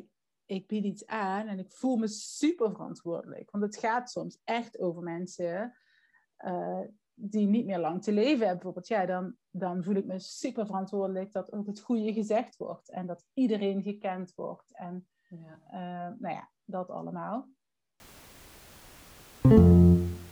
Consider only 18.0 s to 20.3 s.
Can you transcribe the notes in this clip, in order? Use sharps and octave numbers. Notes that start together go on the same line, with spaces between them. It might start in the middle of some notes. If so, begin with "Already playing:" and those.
C3
A3
F2